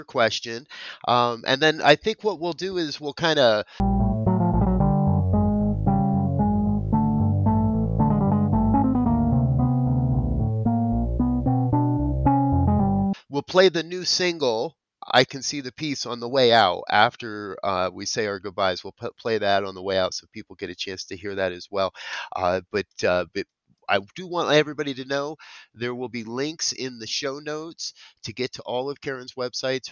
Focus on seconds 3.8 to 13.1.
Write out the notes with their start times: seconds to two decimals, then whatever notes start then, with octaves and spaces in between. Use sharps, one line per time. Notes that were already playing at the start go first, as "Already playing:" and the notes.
Already playing: A#1 G3
4.00 A2
4.26 A2 F#3
4.40 F3
4.53 A#1 F3
4.61 G3
4.66 F#3
4.80 D3 G3
5.07 F#2
5.33 G#1 G#3
5.60 G#1
5.86 C#3 G3
6.13 F#2
6.39 G#1 G#3
6.66 G#1
6.93 D3 A3
7.20 G2
7.46 A1 A3
7.73 A1
7.99 D3 A3
8.10 G#3
8.21 G3
8.27 G2 G#3
8.53 G#1 A3
8.74 C#4
8.79 G#1 C4
8.95 B3
9.06 D2 A#3
9.32 C3
9.59 C3 B3
9.86 D2
10.12 A#1
10.39 A2
10.65 A2 A#3
10.92 A#1
11.19 C2 B3
11.46 B2 C4
11.72 B2 D4
11.99 C2
12.25 C3 C#4
12.52 F2
12.67 G#3
12.79 G1 G3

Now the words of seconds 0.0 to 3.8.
question, um, and then I think what we'll do is we'll kind of